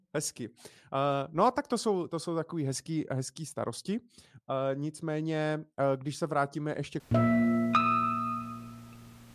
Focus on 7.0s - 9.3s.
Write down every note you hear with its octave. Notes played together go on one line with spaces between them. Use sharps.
A#2 E5
D#6 E6